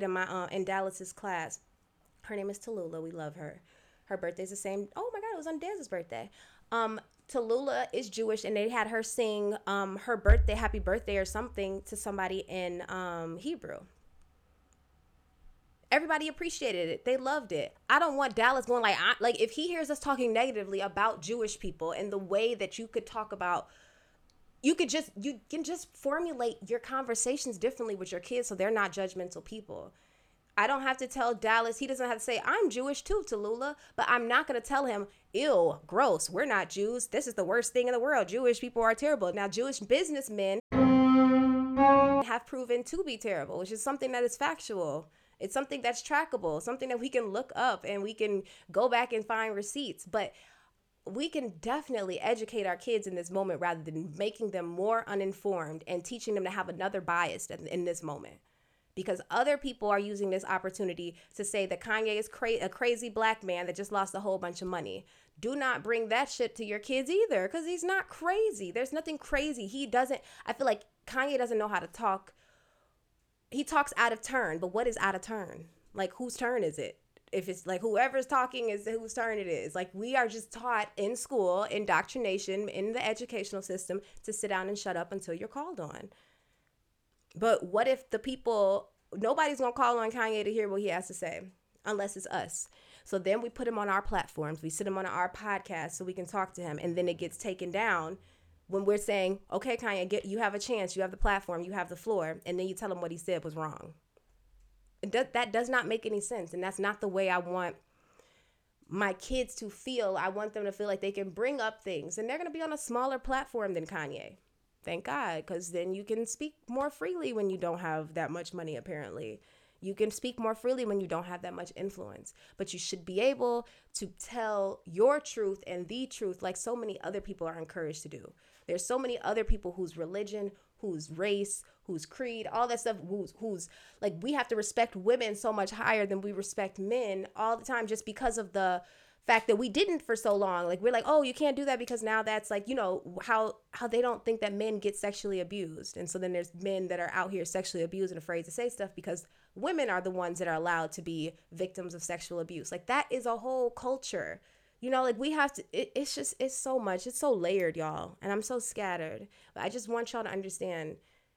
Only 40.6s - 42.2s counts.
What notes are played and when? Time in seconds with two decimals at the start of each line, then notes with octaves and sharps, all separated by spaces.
40.71 C4
41.77 C#4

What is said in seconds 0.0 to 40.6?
in my uh, in Dallas's class. Her name is Tallulah. We love her. Her birthday's the same. Oh my God, it was on Dez's birthday. Um, Tallulah is Jewish, and they had her sing um, her birthday, happy birthday, or something to somebody in um, Hebrew. Everybody appreciated it. They loved it. I don't want Dallas going like, I, like if he hears us talking negatively about Jewish people and the way that you could talk about you could just you can just formulate your conversations differently with your kids so they're not judgmental people I don't have to tell Dallas, he doesn't have to say, I'm Jewish too, Tallulah, but I'm not going to tell him, ew, gross, we're not Jews. This is the worst thing in the world. Jewish people are terrible. Now, Jewish businessmen